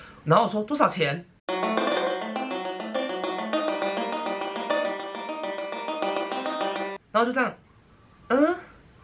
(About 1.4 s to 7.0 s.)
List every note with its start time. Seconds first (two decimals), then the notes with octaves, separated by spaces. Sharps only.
1.49 F#3
1.63 A3
1.77 C4 C5
1.87 D5
1.92 F#3
1.97 C5
2.07 F#3
2.21 A3
2.36 C4
2.51 F#3
2.65 F#3
2.80 A3
2.94 C4 D5
3.09 F#3
3.24 F#3
3.38 A3
3.53 D#4
3.68 G3
3.82 G3
3.97 A#3
4.12 D#4
4.26 G3
4.41 G3
4.56 A#3
4.70 D#4 D5
4.85 G3
4.99 G3
5.15 A#3
5.29 D#4
5.43 G3
5.58 G3
5.72 A#3
5.88 D#4
6.02 G3
6.16 G3
6.32 C4
6.46 D#4
6.61 G3
6.76 G3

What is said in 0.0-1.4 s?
然后我说：“多少钱？”